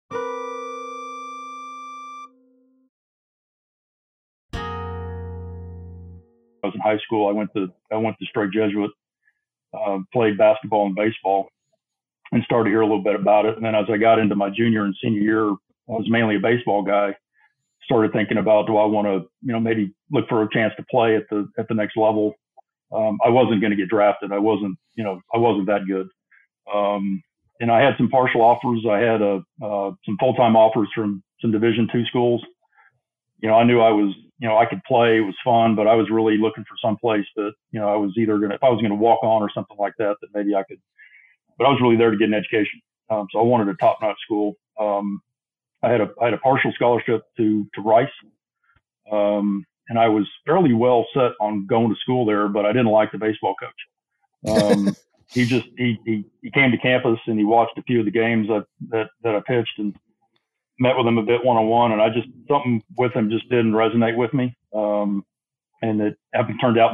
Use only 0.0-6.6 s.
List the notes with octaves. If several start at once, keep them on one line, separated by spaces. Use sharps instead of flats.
C4 A#4 B4 D6
F2 A#3 F#4 G#4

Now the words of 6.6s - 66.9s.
was in high school. I went to I went to Strake Jesuit uh, played basketball and baseball and started to hear a little bit about it. And then as I got into my junior and senior year, I was mainly a baseball guy. Started thinking about do I want to, you know, maybe look for a chance to play at the at the next level. Um, I wasn't going to get drafted. I wasn't, you know, I wasn't that good. Um, and I had some partial offers. I had a uh, some full time offers from some Division two schools. You know, I knew I was you know, I could play. It was fun, but I was really looking for some place that, you know, I was either going to, if I was going to walk on or something like that, that maybe I could, but I was really there to get an education. Um, so I wanted a top notch school. Um, I had a, I had a partial scholarship to, to Rice. Um, and I was fairly well set on going to school there, but I didn't like the baseball coach. Um, he just, he, he, he came to campus and he watched a few of the games that, that, that I pitched and, met with him a bit one on one, and I just something with him just didn't resonate with me. Um, and it turned out